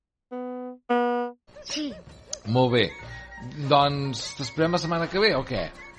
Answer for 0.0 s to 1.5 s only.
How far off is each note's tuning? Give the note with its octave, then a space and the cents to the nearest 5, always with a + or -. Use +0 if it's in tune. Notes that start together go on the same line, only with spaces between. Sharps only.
B3 +20
B3 -35